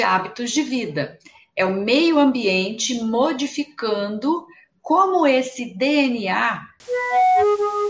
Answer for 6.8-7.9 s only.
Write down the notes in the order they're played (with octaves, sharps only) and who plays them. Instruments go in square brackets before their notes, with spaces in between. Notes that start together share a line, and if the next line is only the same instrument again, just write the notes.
[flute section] B4
F#5
G#4
G#4